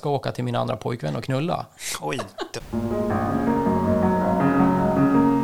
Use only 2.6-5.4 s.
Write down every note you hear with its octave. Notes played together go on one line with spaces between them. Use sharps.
A#2
G#3
A#1
C#3
A#3
F#2
G#2
F#3
G#1
C#3
F#3
C#2
C#3
A#3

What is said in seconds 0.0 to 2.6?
ska åka till min andra pojkvän och knulla. Oj, det